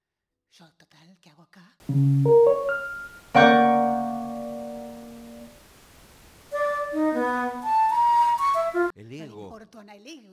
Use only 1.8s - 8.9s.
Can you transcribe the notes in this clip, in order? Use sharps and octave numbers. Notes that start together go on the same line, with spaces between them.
C#3
A#4
C#5
F6
A#3 D5 F#5 C#6 G6
D5
D#4
B3
A5
A#5
C#6
E5
F4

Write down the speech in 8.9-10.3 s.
El No ego. el ego.